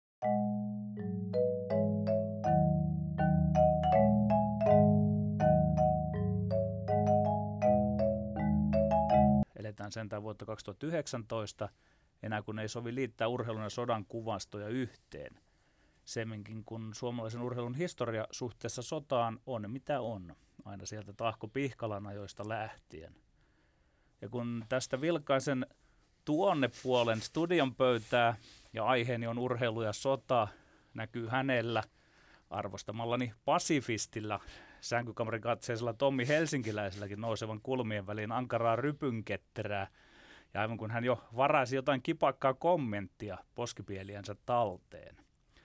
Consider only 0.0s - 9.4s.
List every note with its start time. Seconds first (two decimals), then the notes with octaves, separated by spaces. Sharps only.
0.22 A#2 G#3 D#5 F#5
0.97 G#2 F#3
1.33 B4 D#5
1.70 G#2 E3 G#3 C#5 E5
2.07 C#5 E5
2.44 E2 D#3 F#3 D#5 F#5
3.19 D#2 D#3 F#3
3.55 D#5 F#5
3.83 F#5
3.92 A#2 G#3 C#5 E5
4.30 E5 G#5
4.61 E5
4.66 G#2 D#3 G#3 D#5 F#5
5.40 D#2 D#3 F#3 D#5 F#5
5.77 D#5 F#5
6.14 G#2 F#3
6.51 C#5 E5
6.88 G#2 D#3 G#3 D#5 F#5
7.07 D#5 F#5
7.25 E5 G#5
7.62 E2 B2 G#3 D#5 F#5
7.99 C#5 E5
8.36 D#2 D#3 G#3
8.73 C#5 E5
8.91 E5 G#5
9.10 E2 C#3 G#3 D#5 F#5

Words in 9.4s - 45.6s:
Eletään sentään vuotta 2019, enää kun ei sovi liittää urheilun ja sodan kuvastoja yhteen. Semminkin kun suomalaisen urheilun historia suhteessa sotaan on mitä on, aina sieltä Tahko Pihkalan ajoista lähtien. Ja kun tästä vilkaisen tuonne puolen studion pöytää ja aiheeni on urheilu ja sota, näkyy hänellä– arvostamallani pasifistilla, sänkykamarin katseisella Tommi Helsinkiläiselläkin nousevan kulmien väliin ankaraa rypynketterää. Ja aivan kun hän jo varasi jotain kipakkaa kommenttia poskipieliänsä talteen.